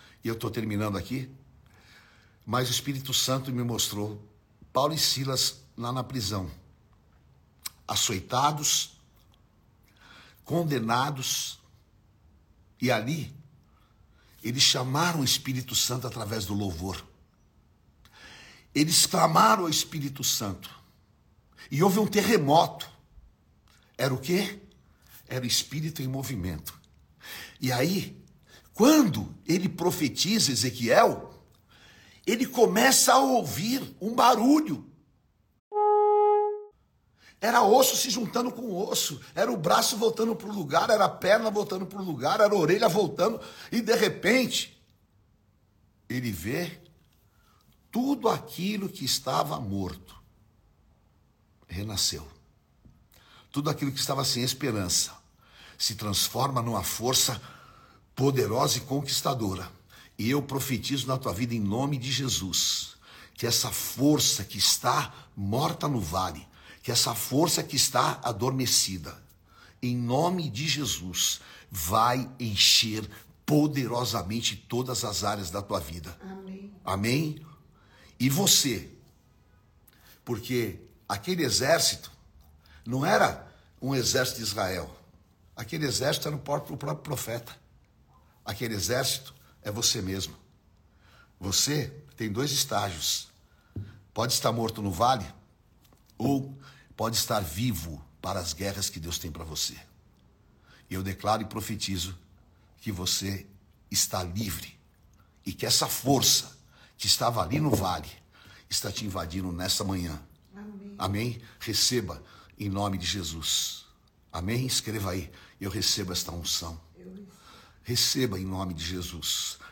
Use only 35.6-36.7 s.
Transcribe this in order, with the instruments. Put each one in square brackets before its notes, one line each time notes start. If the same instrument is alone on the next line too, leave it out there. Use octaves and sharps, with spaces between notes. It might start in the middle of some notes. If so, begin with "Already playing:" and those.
[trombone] G#4